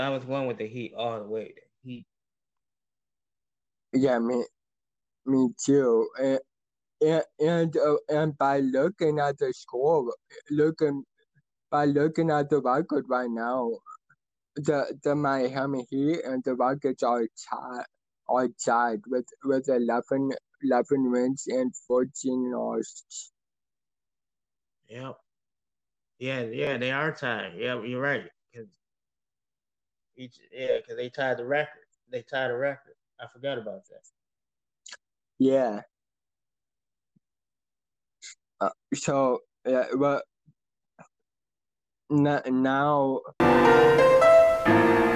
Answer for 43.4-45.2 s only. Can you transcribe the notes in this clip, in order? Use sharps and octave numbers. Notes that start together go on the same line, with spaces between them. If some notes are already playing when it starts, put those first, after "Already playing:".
Already playing: F1 E2 D3 F3
A#4
C5
E5
A1 A2 F3 A#3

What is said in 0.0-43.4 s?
I was going with the Heat all the way. The Heat. Yeah, me, me too. And and and, uh, and by looking at the score, looking by looking at the record right now, the the Miami Heat and the Rockets are tied are tied with with 11, 11 wins and fourteen losses. Yep. Yeah, yeah, they are tied. Yeah, you're right. Cause each, yeah, because they tied the record. They tied the record. I forgot about that. Yeah. Uh, so yeah, well, now,